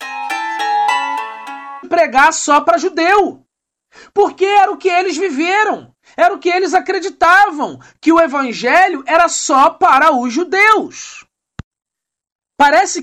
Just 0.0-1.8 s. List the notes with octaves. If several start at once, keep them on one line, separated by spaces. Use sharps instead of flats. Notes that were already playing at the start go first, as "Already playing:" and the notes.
C4 G#5 A#5
E4 G5 A5
A3 G#5 A#5
C#4 A5 B5
A3
C#4